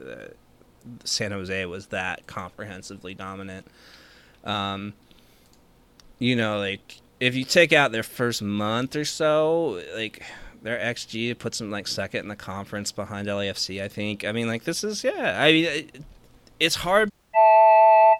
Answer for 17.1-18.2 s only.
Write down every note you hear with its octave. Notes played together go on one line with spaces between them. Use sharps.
E5 A5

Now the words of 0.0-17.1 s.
the San Jose was that comprehensively dominant. Um, you know, like if you take out their first month or so, like their XG puts them like second in the conference behind LAFC. I think. I mean, like this is yeah. I mean, it's hard